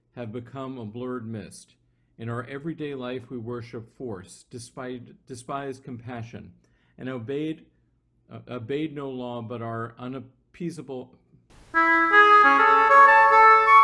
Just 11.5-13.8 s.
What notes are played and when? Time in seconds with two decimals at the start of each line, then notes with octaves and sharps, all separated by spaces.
11.75 E4
12.12 G#4
12.45 C#4
12.59 A4
12.90 C#5
13.08 A5
13.31 A4
13.67 C#6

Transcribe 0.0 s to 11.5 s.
have become a blurred mist. In our everyday life, we worship force, despite, despise compassion, and obeyed, uh, obeyed no law but our unappeasable,